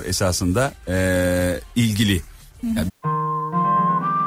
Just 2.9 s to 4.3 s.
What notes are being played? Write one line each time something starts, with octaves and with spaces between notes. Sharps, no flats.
D#3 C6
F3 C6
G3
G#3
B3
C4 D6